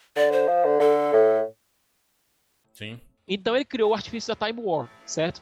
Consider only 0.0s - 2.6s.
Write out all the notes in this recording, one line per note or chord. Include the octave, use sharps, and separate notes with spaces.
D3 D5
C5
F3
D3
D3 A4
A2